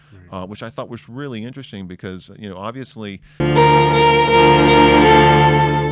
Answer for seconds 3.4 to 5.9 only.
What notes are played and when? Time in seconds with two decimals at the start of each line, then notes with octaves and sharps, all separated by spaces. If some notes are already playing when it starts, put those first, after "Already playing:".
Already playing: D2 D3 F3
3.55 A#4
3.93 A#4
4.29 D2 D3 F3 A#4
4.66 A#4
5.04 A4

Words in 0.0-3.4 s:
Right. uh, which I thought was really interesting because, you know, obviously,